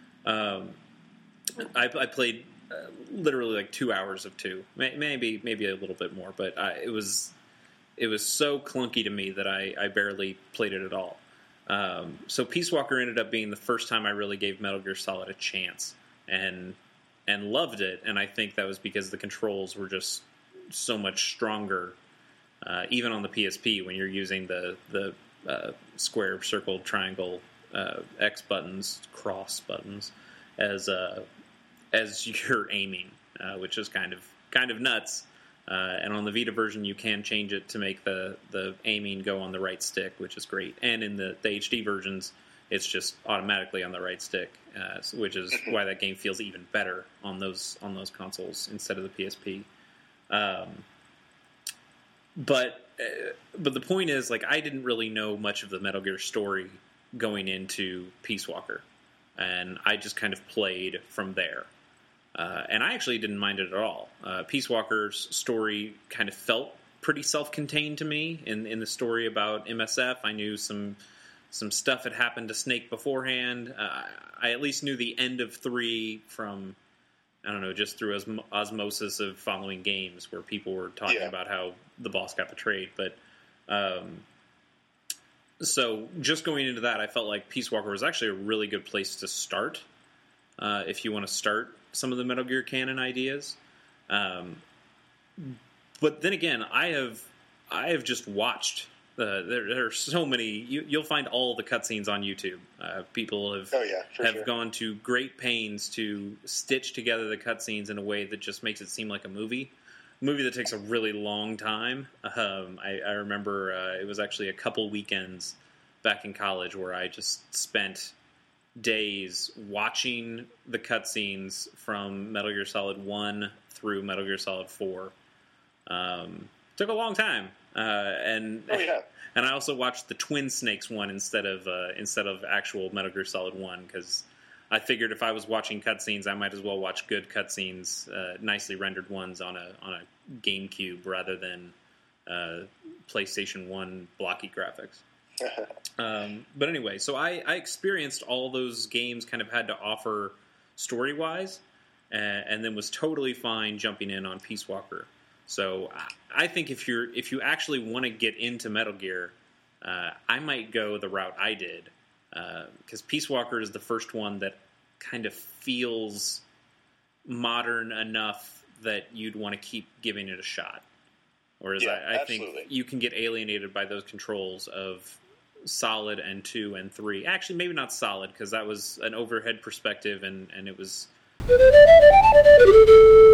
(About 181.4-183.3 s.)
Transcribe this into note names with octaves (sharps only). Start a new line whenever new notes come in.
B4
C5
D5
E5
D5
G5
A5
D5
D5
B4
G4
A4
A4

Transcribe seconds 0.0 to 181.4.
Um, I, I played uh, literally like two hours of two, May- maybe maybe a little bit more, but I, it was it was so clunky to me that I, I barely played it at all. Um, so Peace Walker ended up being the first time I really gave Metal Gear Solid a chance and and loved it. And I think that was because the controls were just so much stronger, uh, even on the PSP when you're using the the uh, square, circle, triangle, uh, X buttons, cross buttons as uh, as you're aiming, uh, which is kind of kind of nuts. Uh, and on the Vita version, you can change it to make the, the aiming go on the right stick, which is great. And in the, the HD versions, it's just automatically on the right stick, uh, which is why that game feels even better on those on those consoles instead of the PSP. Um, but uh, but the point is, like, I didn't really know much of the Metal Gear story going into Peace Walker, and I just kind of played from there. Uh, and I actually didn't mind it at all. Uh, Peace Walker's story kind of felt pretty self-contained to me. In in the story about MSF, I knew some some stuff had happened to Snake beforehand. Uh, I at least knew the end of three from I don't know, just through osm- osmosis of following games where people were talking Yeah. about how the boss got betrayed. But um, so just going into that, I felt like Peace Walker was actually a really good place to start uh, if you want to start some of the Metal Gear canon ideas. Um, but then again, I have I have just watched. Uh, there, there are so many. You, you'll find all the cutscenes on YouTube. Uh, people have Oh yeah, have sure. gone to great pains to stitch together the cutscenes in a way that just makes it seem like a movie. A movie that takes a really long time. Um, I, I remember uh, it was actually a couple weekends back in college where I just spent days watching the cutscenes from Metal Gear Solid One through Metal Gear Solid Four. Um, took a long time, uh, and Oh yeah. and I also watched the Twin Snakes one instead of uh, instead of actual Metal Gear Solid One because I figured if I was watching cutscenes, I might as well watch good cutscenes, uh, nicely rendered ones on a on a GameCube rather than uh, PlayStation One blocky graphics. Um, but anyway, so I, I experienced all those games kind of had to offer story wise, uh, and then was totally fine jumping in on Peace Walker. So I, I think if you're if you actually want to get into Metal Gear, uh, I might go the route I did because Peace Walker is the first one that kind of feels modern enough that you'd want to keep giving it a shot. Whereas Yeah, I, I think you can get alienated by those controls of solid and two and three. Actually, maybe not solid because that was an overhead perspective and, and it was